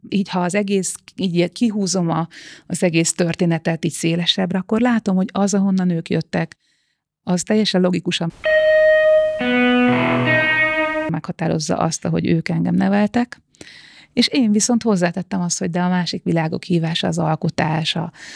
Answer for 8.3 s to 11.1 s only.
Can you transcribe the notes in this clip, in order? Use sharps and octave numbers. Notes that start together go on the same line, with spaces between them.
D#5
B3
B2 E4
D#4